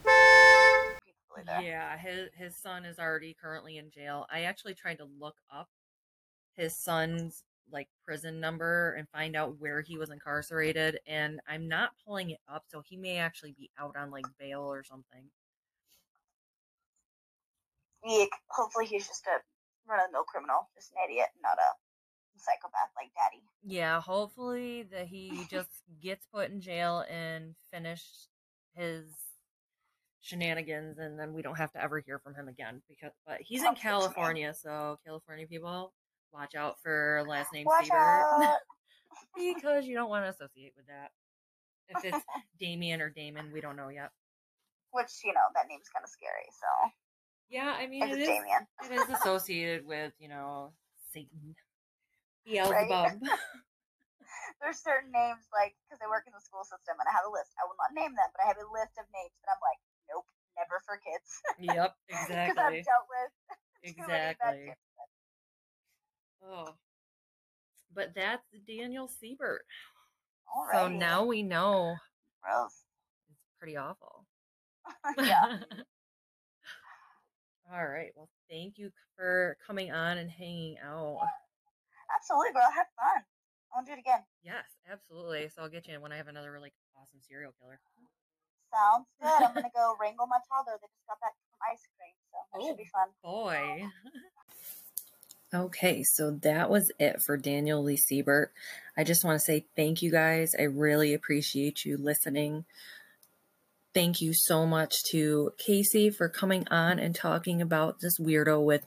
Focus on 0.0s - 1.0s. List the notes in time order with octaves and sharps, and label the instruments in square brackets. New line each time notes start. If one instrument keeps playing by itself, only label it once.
[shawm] A4 [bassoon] C5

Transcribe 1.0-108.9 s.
people either. Yeah, his his son is already currently in jail. I actually tried to look up his son's like prison number and find out where he was incarcerated and I'm not pulling it up so he may actually be out on like bail or something. Yeah, hopefully he's just a run of the mill criminal, just an idiot, not a psychopath like daddy. Yeah, hopefully that he just gets put in jail and finished his shenanigans and then we don't have to ever hear from him again because but he's in California, so California people watch out for last name Seaver because you don't want to associate with that. If it's Damien or Damon, we don't know yet. Which, you know, that name's kind of scary, so. Yeah, I mean, it is, it is associated with, you know, Satan. Beelzebub. Right? There's certain names, like, because I work in the school system and I have a list. I will not name them, but I have a list of names that I'm like, nope, never for kids. Yep, exactly. Because I've dealt with exactly. Oh, but that's Daniel Siebert. All right. So now we know. Gross. It's pretty awful. yeah. All right. Well, thank you for coming on and hanging out. Absolutely, girl. Have fun. I want to do it again. Yes, absolutely. So I'll get you in when I have another really awesome serial killer. Sounds good. I'm gonna go wrangle my toddler They just got back from ice cream, so that oh, should be oh, fun. Boy. Okay, so that was it for Daniel Lee Siebert. I just want to say thank you guys. I really appreciate you listening. Thank you so much to Casey for coming on and talking about this weirdo with